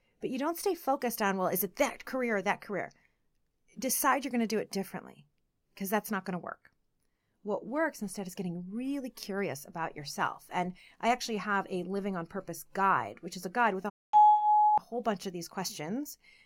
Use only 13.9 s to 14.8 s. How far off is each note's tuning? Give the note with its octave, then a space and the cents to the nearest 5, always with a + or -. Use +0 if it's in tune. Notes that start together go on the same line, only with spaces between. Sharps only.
G#5 +25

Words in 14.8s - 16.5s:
whole bunch of these questions